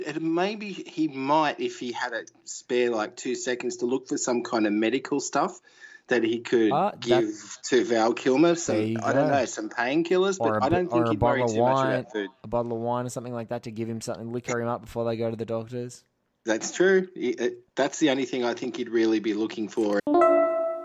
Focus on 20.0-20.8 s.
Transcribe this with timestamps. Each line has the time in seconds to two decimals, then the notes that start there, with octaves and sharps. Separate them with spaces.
20.07 D4
20.14 F4
20.21 E5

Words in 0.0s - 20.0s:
It maybe he might if he had a spare like two seconds to look for some kind of medical stuff that he could ah, that- give to Val Kilmer. You I don't know some painkillers, but I don't think he'd worry too much wine, about food. a bottle of wine or something like that to give him something, liquor him up before they go to the doctors. That's true. That's the only thing I think he'd really be looking for.